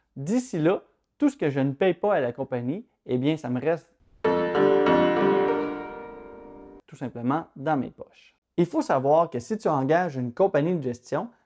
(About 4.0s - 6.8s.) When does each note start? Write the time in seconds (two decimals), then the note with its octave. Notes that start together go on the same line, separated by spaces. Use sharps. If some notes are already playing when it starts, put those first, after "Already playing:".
4.24 F2 A4
4.55 D3 G3
4.86 F2
5.17 D3 G3
5.48 A#4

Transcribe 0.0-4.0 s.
D'ici là, tout ce que je ne paye pas à la compagnie, eh bien, ça me reste